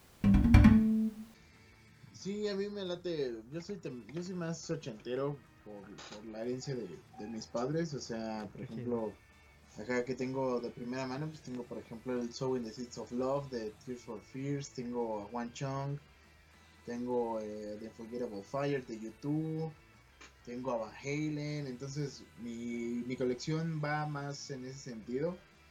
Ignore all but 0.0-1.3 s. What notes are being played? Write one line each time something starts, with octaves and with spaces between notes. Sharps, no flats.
G3
D4
A#3
D4
A3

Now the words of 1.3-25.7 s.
Sí, a mí me late. Yo soy, tem- yo soy más ochentero por, por la herencia de, de mis padres. O sea, por ejemplo, acá que tengo de primera mano, pues tengo, por ejemplo, el Soul in the Seeds of Love de Tears for Fears. Tengo a One Chong. Tengo eh, The Unforgettable Fire de YouTube. Tengo a Van Halen. Entonces, mi, mi colección va más en ese sentido.